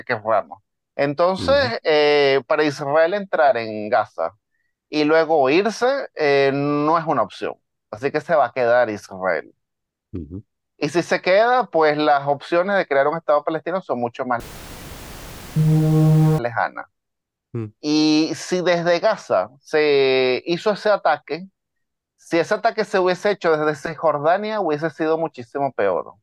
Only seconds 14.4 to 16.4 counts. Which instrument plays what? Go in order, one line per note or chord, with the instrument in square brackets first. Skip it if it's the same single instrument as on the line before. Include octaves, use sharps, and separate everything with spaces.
[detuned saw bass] D#3